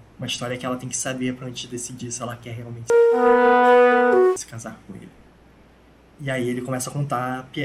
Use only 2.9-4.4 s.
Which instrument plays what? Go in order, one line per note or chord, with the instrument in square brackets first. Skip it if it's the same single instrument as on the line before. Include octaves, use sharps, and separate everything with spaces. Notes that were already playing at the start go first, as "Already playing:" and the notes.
Already playing: [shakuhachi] A#4
[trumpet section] B3
[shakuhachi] B4
B4
A#4
F#4